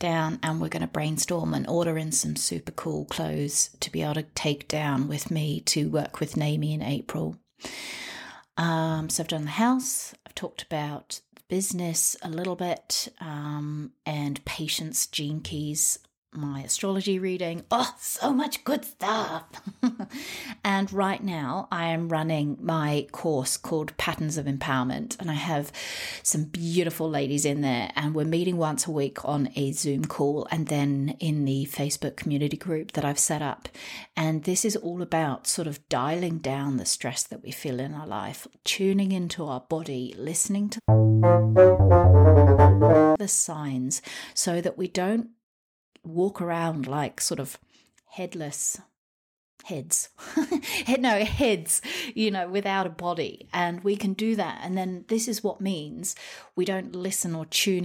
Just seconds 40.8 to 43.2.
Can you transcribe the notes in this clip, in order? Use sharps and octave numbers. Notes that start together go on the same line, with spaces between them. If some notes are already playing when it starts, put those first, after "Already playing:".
A2
F3
G#2 F#3
G2
G2
F#2 F3
F#2
D3
D#3
D3
C#3
F#2 D3
G2
A2 D3
E3
D#3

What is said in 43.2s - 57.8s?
the signs so that we don't walk around like sort of headless heads. No heads you know without a body. And we can do that. And then this is what means we don't listen or tune